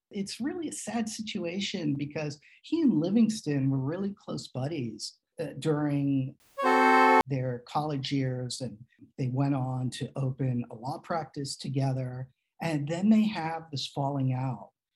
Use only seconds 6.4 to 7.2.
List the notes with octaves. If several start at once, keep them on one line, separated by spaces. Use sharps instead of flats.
C#5
C4 F#4 A4 C5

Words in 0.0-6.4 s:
It's really a sad situation because he and Livingston were really close buddies Uh, during